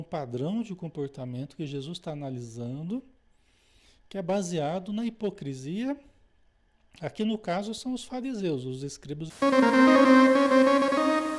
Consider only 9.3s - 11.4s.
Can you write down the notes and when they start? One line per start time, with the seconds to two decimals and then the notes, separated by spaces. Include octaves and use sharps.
9.42 C#4
9.52 C4
9.62 A#3
9.73 C4
9.87 D#4
9.95 C#4
10.05 C4
10.35 C#4
10.51 C4
10.67 C#4
10.82 C#4
10.92 C#4
10.97 D#4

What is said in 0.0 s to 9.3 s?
padrão de comportamento que Jesus está analisando, que é baseado na hipocrisia Aqui no caso são os fariseus, os escribas